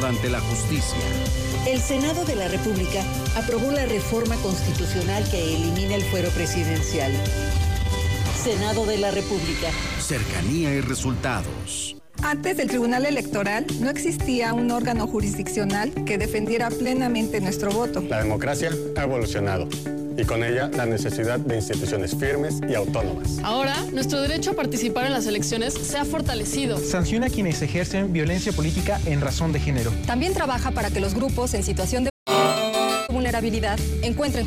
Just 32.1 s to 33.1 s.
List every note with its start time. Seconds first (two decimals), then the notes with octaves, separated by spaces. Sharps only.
32.27 C3 D#3 G3 G#3 B3 C4
32.45 E5 C6
32.57 A3
32.73 A3 C4 G4
32.89 A4 E5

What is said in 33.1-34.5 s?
vulnerabilidad encuentren